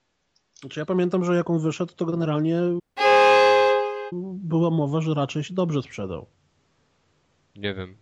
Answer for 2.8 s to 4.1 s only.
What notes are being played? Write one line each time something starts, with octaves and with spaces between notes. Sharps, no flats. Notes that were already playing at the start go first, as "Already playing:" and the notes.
G#4 C5